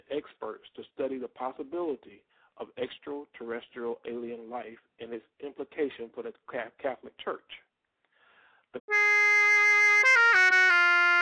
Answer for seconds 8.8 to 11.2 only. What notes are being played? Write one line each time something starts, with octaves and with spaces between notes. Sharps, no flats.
G#4
C5
A#4
F#4
F#4
F4